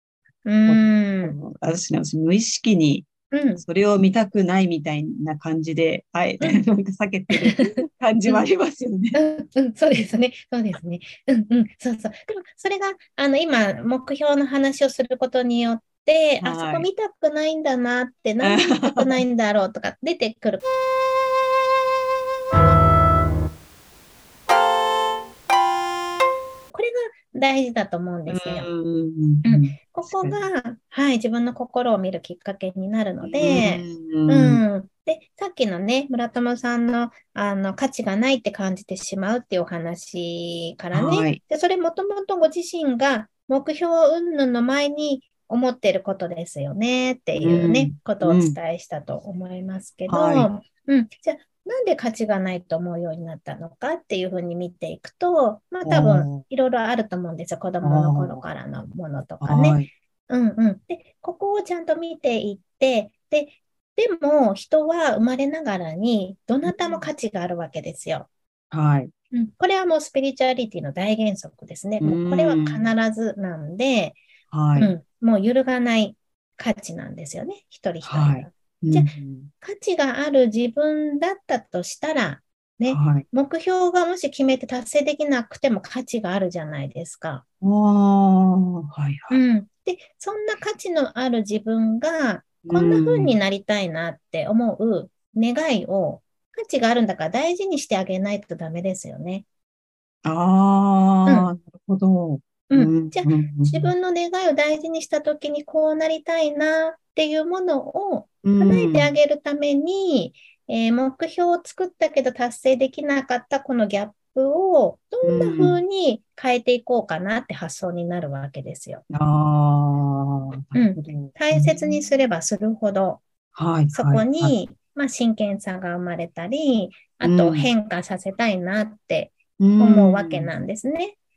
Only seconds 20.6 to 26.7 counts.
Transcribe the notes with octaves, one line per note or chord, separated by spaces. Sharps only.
C5
G1 D#2 E5
A#3 G4 A4 C5 F5
F4 G5 B5
C5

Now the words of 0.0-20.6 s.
うん、私ね、私無意識にうん、それを見たくないみたいな感じで、あえてなんか避けてる感じはありますよね。うん、うん、そうですね。そうですね。うん、うん、そうそう。でも、それが、あの、今、目標の話をすることによって、あはいそこ見たくないんだなって、なんで見たくないんだろうとか出てくる。